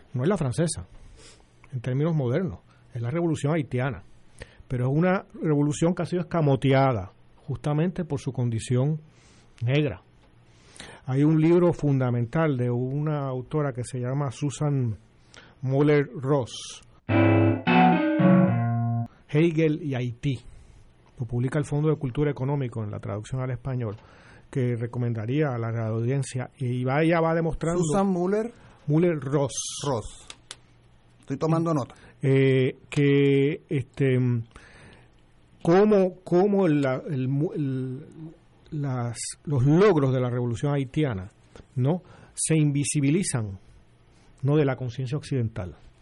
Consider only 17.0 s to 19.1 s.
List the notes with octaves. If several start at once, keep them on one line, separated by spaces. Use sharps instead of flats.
G#2 C4 D4 E4
F3 B3 F#4 F#5 A5
D4 D#4
C#3 E3 F#3
A#2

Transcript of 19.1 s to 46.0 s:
Hegel y Haití. Lo publica el Fondo de Cultura Económico en la traducción al español, que recomendaría a la audiencia. Y va, ella va demostrando. Susan Muller. Muller Ross. Ross. Estoy tomando nota. Eh, que este cómo, cómo la, las, los logros de la revolución haitiana no se invisibilizan no de la conciencia occidental